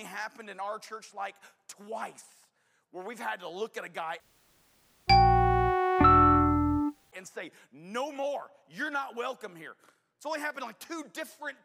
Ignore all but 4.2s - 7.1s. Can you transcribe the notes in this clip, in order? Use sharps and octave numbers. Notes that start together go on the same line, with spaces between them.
A#1 F#4 G5
E1 D4 E6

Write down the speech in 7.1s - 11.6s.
and say, No more, you're not welcome here. It's only happened like two different